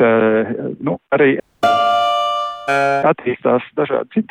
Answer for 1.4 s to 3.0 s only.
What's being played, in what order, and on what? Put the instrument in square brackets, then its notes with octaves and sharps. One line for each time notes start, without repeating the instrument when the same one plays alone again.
[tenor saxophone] D5 [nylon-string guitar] F5
[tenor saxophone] C#3